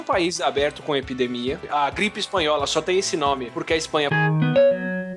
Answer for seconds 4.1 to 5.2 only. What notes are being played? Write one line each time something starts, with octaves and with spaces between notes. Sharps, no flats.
D#3 G#4
B3
C#5
F#3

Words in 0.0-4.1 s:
país é aberto com epidemia. A gripe espanhola só tem esse nome porque a Espanha